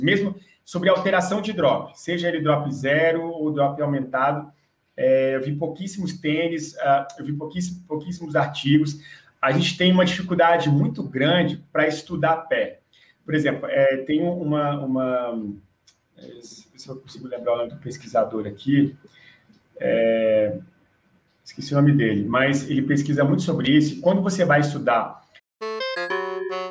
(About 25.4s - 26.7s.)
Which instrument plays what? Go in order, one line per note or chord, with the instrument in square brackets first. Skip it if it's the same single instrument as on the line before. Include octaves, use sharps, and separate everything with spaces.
[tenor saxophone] A3
C5
[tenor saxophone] F3 [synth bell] G#6
[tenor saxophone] F#3 [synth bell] F#4 G4
[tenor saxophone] F#3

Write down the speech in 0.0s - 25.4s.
Mesmo sobre alteração de drop, seja ele drop zero ou drop aumentado, é, eu vi pouquíssimos tênis, uh, eu vi pouquíssimos, pouquíssimos artigos. A gente tem uma dificuldade muito grande para estudar pé. Por exemplo, é, tem uma, uma é, se eu consigo lembrar o nome do pesquisador aqui, é, esqueci o nome dele, mas ele pesquisa muito sobre isso. Quando você vai estudar